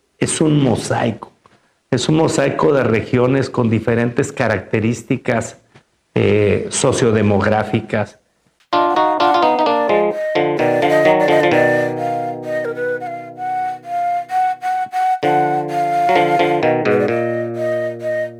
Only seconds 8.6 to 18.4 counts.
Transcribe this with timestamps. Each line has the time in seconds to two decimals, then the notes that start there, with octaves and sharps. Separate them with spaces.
8.73 D4 F4 D#5
8.89 F#5
8.96 D#4 F#4 F5
9.20 D4 F4 F#5
9.34 F4
9.42 B3 D#4 F5
9.59 D#4 D#5
9.66 A#3 D4 D5
9.89 F3 G#3
10.12 D#5
10.35 D3 F3
10.58 B2 D#3 D5
10.82 D3 F3 F5
10.89 D#5
11.05 D#3 F#3
11.20 D5
11.28 D3 F3 D#5
11.40 D5
11.43 F3
11.51 B2 D#3 D5
11.98 F5
12.44 D#5
12.65 A#4
12.75 B4
13.01 F#5
13.07 F5
13.37 F#5
13.84 F5
14.30 F#5
14.62 F#5
14.92 F#5
15.23 D3 F3 F#5
15.70 F5
16.09 F#3
16.15 D3 F3
16.39 D3 F3
16.63 B2 D#3
16.85 G#2 B2
16.91 B4
16.99 D5
17.08 A#2 D#5
17.56 D#5
18.01 D#5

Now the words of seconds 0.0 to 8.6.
es un mosaico. Es un mosaico de regiones con diferentes características eh, sociodemográficas.